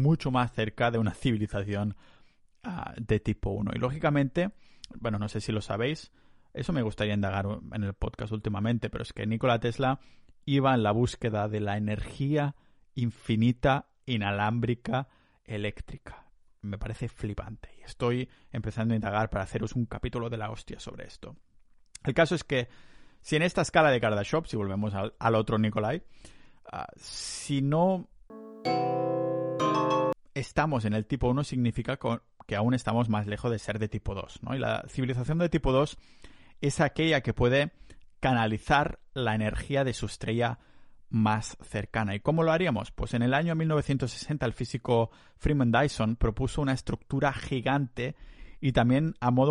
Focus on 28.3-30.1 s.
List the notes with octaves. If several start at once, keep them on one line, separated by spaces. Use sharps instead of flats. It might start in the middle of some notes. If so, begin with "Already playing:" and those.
Already playing: A3 C#4
C3 E3 C4 F#5
C3 D#3 A3 C6 D#6
A5 C#6
A5 C#6